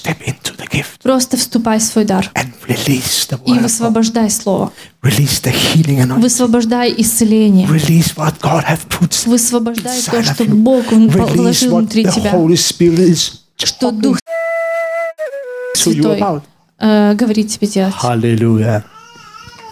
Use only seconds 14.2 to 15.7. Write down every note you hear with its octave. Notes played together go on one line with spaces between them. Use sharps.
E5
D#5
B4
C#5
B4